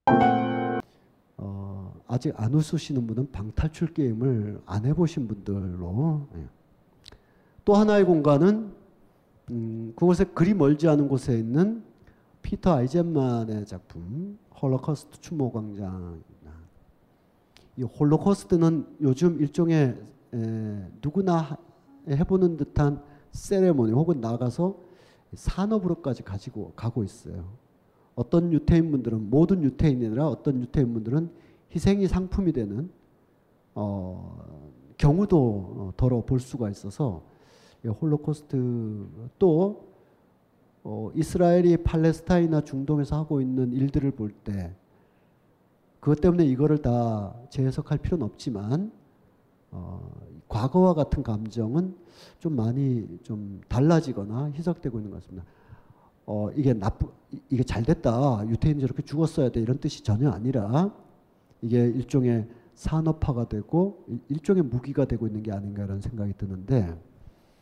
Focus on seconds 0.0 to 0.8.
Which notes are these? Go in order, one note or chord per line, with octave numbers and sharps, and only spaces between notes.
A#2 A3 C4 G5
F#5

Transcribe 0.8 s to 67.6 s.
어, 아직 안 웃으시는 분은 방탈출 게임을 안 해보신 분들로 예. 또 하나의 공간은 음, 그곳에 그리 멀지 않은 곳에 있는 피터 아이젠만의 작품 홀로코스트 추모 광장입니다. 이 홀로코스트는 요즘 일종의 에, 누구나 해보는 듯한 세레모니 혹은 나가서 산업으로까지 가지고 가고 있어요. 어떤 유태인분들은 모든 유태인이 아니라 어떤 유태인분들은 희생이 상품이 되는 어, 경우도 더러 볼 수가 있어서 홀로코스트 또 어, 이스라엘이 팔레스타인이나 중동에서 하고 있는 일들을 볼 때 그것 때문에 이거를 다 재해석할 필요는 없지만 어, 과거와 같은 감정은 좀 많이 좀 달라지거나 희석되고 있는 것 같습니다. 어, 이게 나쁘, 이게 잘 됐다. 유태인이 저렇게 죽었어야 돼. 이런 뜻이 전혀 아니라 이게 일종의 산업화가 되고 일종의 무기가 되고 있는 게 아닌가 이런 생각이 드는데